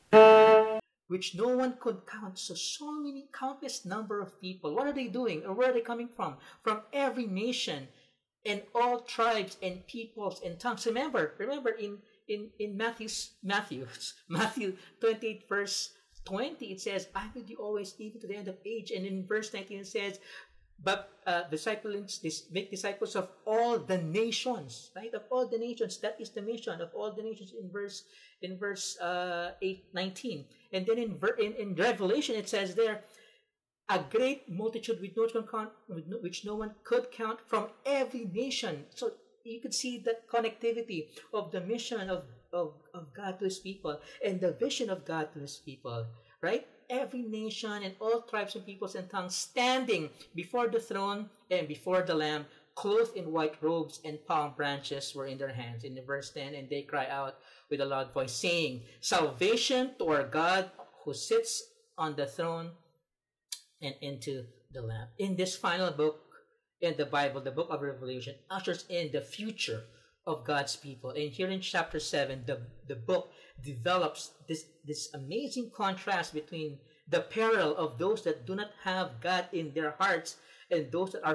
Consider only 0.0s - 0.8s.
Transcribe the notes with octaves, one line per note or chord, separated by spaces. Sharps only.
A3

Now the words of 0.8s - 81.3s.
which no one could count. So so many countless number of people. What are they doing? Or where are they coming from? From every nation and all tribes and peoples and tongues. Remember remember in in in matthew's matthew's matthew 28 verse 20 it says i with you always even to the end of age. And in verse 19 it says but uh, disciples make disciples of all the nations right? Of all the nations. That is the mission of all the nations in verse in verse uh, 8 19 and then in, in in revelation it says there a great multitude which no, one count, which no one could count from every nation. So you could see the connectivity of the mission of, of, of god to his people and the vision of god to his people right every nation and all tribes and peoples and tongues standing before the throne and before the Lamb, clothed in white robes and palm branches were in their hands. In verse 10, and they cry out with a loud voice, saying, Salvation to our God who sits on the throne and into the Lamb. In this final book in the Bible, the book of Revelation, ushers in the future of God's people. And here in chapter 7, the, the book develops this, this amazing contrast between the peril of those that do not have God in their hearts and those that are